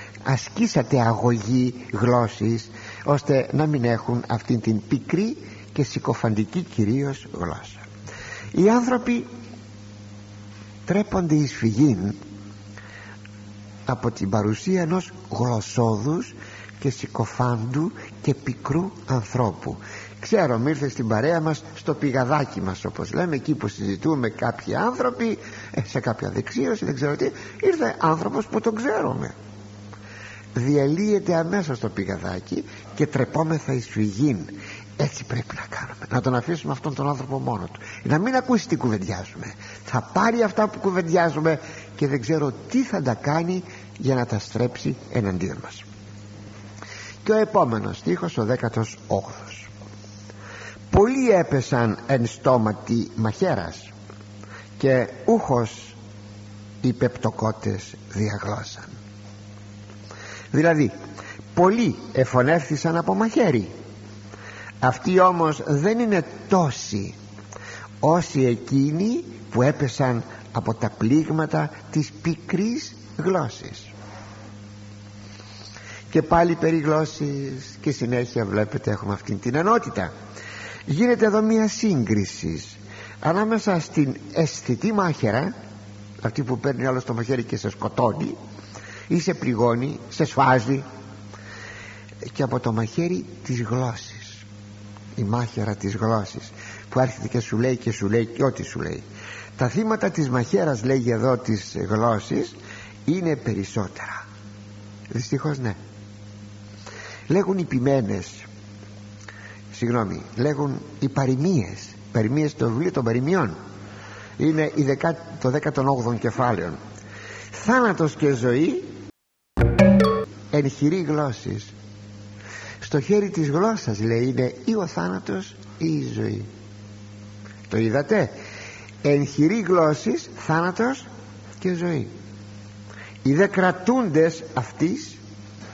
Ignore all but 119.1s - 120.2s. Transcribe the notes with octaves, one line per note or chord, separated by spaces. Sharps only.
B1 F#2 A#2
B2 G3 C#5 D5
A4 C#6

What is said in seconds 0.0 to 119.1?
ασκήσατε αγωγή γλώσσης ώστε να μην έχουν αυτήν την πικρή και συκοφαντική κυρίως γλώσσα. Οι άνθρωποι τρέπονται εις φυγήν από την παρουσία ενός γλωσσόδους και συκοφάντου και πικρού ανθρώπου ξέρω ήρθε στην παρέα μας στο πηγαδάκι μας όπως λέμε εκεί που συζητούμε κάποιοι άνθρωποι ε, σε κάποια δεξίωση δεν ξέρω τι ήρθε άνθρωπος που τον ξέρουμε. Διαλύεται αμέσως το πηγαδάκι και τρεπόμεθα εις φυγήν έτσι πρέπει να κάνουμε να τον αφήσουμε αυτόν τον άνθρωπο μόνος του. Να μην ακούσει τι κουβεντιάζουμε. Θα πάρει αυτά που κουβεντιάζουμε και δεν ξέρω τι θα τα κάνει για να τα στρέψει εναντίον μας. Και ο επόμενος στίχος ο 18ος πολλοί έπεσαν εν στόματι μαχαίρας και ούχος οι πεπτοκότες διαγλώσαν. Δηλαδή πολλοί εφωνεύθησαν από μαχαίρι. Αυτοί όμως δεν είναι τόσοι όσοι εκείνοι που έπεσαν από τα πλήγματα της πικρής γλώσσης. Και πάλι περί γλώσσης και συνέχεια βλέπετε έχουμε αυτήν την ενότητα γίνεται εδώ μια σύγκριση ανάμεσα στην αισθητή μάχαιρα αυτή που παίρνει άλλο στο μαχαίρι και σε σκοτώνει ή σε πληγώνει, σε σφάζει και από το μαχαίρι της γλώσσης. Η μάχαιρα της γλώσσης που έρχεται και σου λέει και σου λέει και ό,τι σου λέει. Τα θύματα της μαχαίρας λέγει εδώ της γλώσσης είναι περισσότερα. Δυστυχώς ναι. Λέγουν οι ποιμένες συγγνώμη. Λέγουν οι παροιμίες. Παροιμίες το βιβλίο των παροιμιών. Είναι η δεκα, το 18ο κεφάλαιο. Θάνατος και ζωή